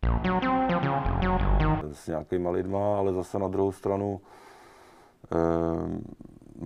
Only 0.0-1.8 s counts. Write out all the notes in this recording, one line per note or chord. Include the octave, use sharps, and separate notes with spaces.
A#1
F#3
C4
F3
C#3
F1
F#3
G1
D#3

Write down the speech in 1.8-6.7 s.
s nějakýma lidma, ale zase na druhou stranu uh,